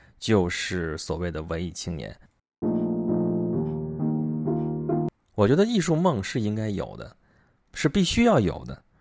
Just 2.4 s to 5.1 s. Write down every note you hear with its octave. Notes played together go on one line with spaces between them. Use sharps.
A#1 A#2 F3 A3 D#4
A#1 A#2 F3 A3 D#4
D#2 D#3 A#3
D#2 D#3 A#3
D#2 D#3 A#3 F4
D#3 A#3 F4